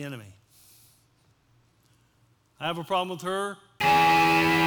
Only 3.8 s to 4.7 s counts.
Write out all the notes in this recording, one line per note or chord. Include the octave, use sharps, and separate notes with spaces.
E3 G#4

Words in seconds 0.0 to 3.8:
enemy. I have a problem with her.